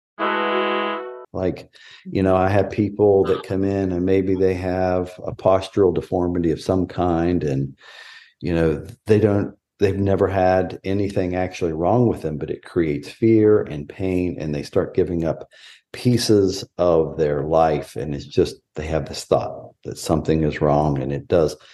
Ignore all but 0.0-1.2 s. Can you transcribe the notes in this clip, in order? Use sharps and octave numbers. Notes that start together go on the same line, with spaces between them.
G#3 A3 E4 F#4 B4 D#5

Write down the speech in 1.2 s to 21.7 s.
Like, you know, I have people that come in and maybe they have a postural deformity of some kind and, you know, they don't they've never had anything actually wrong with them, but it creates fear and pain, and they start giving up pieces of their life. And it's just, they have this thought that something is wrong, and it does,